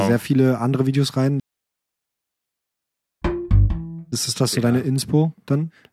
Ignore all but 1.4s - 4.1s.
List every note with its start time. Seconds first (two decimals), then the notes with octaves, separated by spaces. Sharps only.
3.24 F4
3.51 G1
3.70 E3